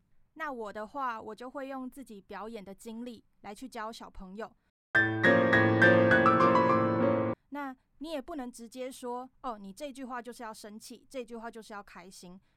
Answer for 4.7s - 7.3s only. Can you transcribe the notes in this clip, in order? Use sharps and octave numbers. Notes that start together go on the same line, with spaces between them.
A2 G6 A6
F3 A#3 C#4 G#6 A#6
A2 G#6 A#6
F3 A#3 C#4 G6 A6
A2 F#6 G#6
D6 E6
F3 A#3 C#4 C6 D6
B5 C#6
A2 C6 D6
F3 A#3 C#4